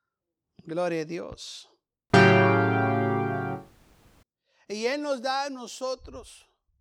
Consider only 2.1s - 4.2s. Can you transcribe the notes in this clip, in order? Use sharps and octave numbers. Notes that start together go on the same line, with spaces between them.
A2 C#3 F#3 G4 F5 G5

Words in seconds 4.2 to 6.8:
Y Él nos da a nosotros